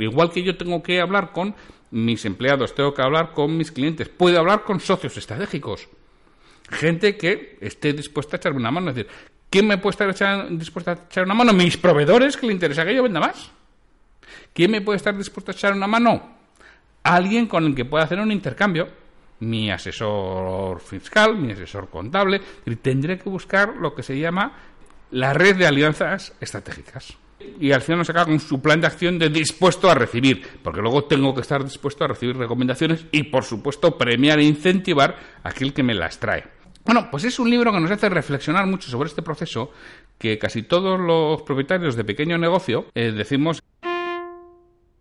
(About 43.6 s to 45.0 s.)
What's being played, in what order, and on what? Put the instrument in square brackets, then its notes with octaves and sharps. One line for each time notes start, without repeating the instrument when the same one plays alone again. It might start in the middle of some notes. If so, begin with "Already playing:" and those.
[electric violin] F4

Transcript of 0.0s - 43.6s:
igual que yo tengo que hablar con mis empleados, tengo que hablar con mis clientes, puedo hablar con socios estratégicos gente que esté dispuesta a echarme una mano. Es decir, ¿quién me puede estar dispuesta a echar una mano? Mis proveedores que le interesa que yo venda más. ¿Quién me puede estar dispuesto a echar una mano? Alguien con el que pueda hacer un intercambio. Mi asesor fiscal, mi asesor contable. Tendré que buscar lo que se llama la red de alianzas estratégicas. Y al final nos acaba con su plan de acción de dispuesto a recibir, porque luego tengo que estar dispuesto a recibir recomendaciones y, por supuesto, premiar e incentivar a aquel que me las trae. Bueno, pues es un libro que nos hace reflexionar mucho sobre este proceso que casi todos los propietarios de pequeño negocio eh, decimos,